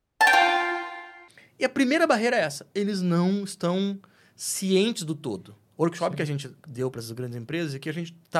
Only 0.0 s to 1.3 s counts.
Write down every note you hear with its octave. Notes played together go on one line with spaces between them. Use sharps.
A5
G5
F4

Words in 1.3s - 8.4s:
e a primeira barreira é essa: eles não estão cientes do todo. O workshop que a gente deu para essas grandes empresas e que a gente está